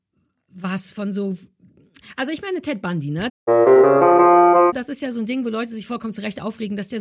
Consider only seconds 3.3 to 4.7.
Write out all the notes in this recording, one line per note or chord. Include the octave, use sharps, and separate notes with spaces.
A#2
C3
C#3
F3
F3
F3